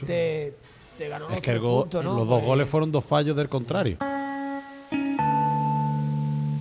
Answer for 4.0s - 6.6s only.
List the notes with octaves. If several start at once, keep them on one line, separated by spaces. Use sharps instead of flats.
C#4
C#4 D#4
D2 B4 A5